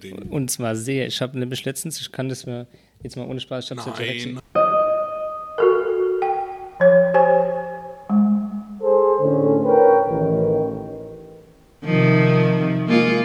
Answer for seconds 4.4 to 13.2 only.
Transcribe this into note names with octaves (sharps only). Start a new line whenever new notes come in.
D#5
F#4 A4 A#4
G5
F3 C#5
G4 C5 G#5
G#3
G#4 A4 C5
A2 D3 C#4
A#4 B4 C#5 G5
A1 D#3
C3 D#3 F3
G#3 A#3 F4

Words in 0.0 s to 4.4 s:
Den Und zwar sehr. Ich habe nämlich letztens, ich kann das mir jetzt mal ohne Spaß, ich habe ja direkt.